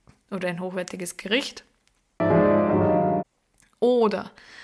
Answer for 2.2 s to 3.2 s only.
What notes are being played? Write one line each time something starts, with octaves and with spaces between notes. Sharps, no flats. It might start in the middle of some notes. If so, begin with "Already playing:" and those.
Already playing: G#2 F3 G#3 D5 E5
G#2 F3 G#3
G2 D#3 F#3 D#5 F5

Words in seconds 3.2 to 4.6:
Oder